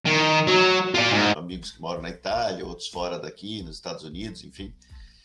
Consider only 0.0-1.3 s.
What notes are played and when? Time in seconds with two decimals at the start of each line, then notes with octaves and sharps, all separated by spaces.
0.05 D#3
0.47 F#3
0.95 F4 D5
1.13 G#2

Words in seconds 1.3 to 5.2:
amigos que moram na Itália, outros fora daqui, nos Estados Unidos, enfim,